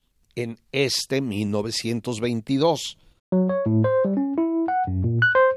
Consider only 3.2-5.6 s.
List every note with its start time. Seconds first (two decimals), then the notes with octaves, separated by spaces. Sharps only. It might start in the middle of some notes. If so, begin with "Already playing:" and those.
3.32 F#3
3.49 C#5
3.66 A2
3.84 C5
4.05 G3
4.17 C#4
4.38 E4
4.68 F#5
4.87 F#2
5.04 A#2
5.22 F#6
5.35 C5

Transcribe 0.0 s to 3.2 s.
en este 1922.